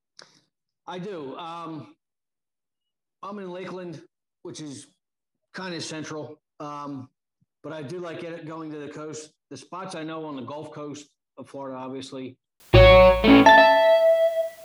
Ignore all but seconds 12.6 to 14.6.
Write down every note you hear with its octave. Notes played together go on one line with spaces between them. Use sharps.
A1 F#3 F#4 C#5
A3 C#4
E5 A5 A6
E5